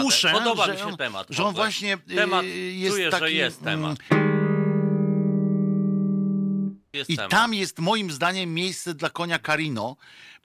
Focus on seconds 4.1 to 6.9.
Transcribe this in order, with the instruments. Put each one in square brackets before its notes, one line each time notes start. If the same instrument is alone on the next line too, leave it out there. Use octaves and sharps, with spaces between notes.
[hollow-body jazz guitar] D#3 G3 G#3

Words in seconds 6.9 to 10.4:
Jest I temat. tam jest moim zdaniem miejsce dla konia Carino,